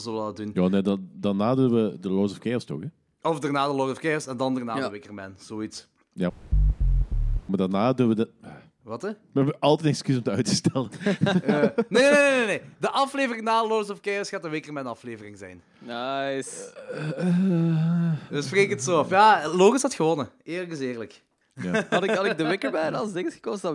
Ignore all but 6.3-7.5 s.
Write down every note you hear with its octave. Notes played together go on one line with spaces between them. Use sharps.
G1
F1
D1